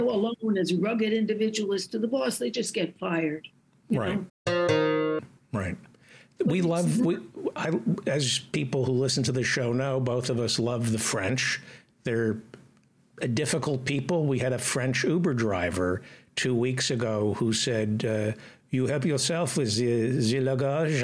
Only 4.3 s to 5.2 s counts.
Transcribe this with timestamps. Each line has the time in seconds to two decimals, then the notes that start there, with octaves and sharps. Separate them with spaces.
4.47 F3
4.69 D#3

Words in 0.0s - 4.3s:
go alone as rugged individualists to the boss, they just get fired. Right,